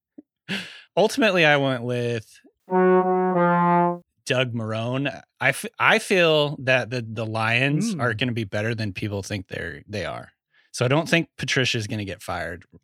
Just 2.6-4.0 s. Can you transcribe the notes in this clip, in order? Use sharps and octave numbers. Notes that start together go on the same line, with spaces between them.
F#3
F#3
F3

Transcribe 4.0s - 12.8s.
Doug Marrone. I, f- I feel that the the Lions Mm. are going to be better than people think they're they are. So I don't think Patricia is going to get fired